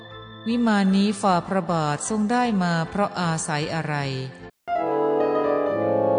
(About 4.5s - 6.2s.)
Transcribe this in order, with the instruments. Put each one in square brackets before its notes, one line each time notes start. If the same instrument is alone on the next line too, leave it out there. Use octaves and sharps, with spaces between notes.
[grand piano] F5
[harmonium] D3 G3 B3 E4 G#4 [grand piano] E5
[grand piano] D#5
D#5
D5
[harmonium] A2 F3 G#3 C#4 [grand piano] D5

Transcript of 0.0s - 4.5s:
วิมานนี้ฝ่าพระบาททรงได้มาเพราะอาศัยอะไร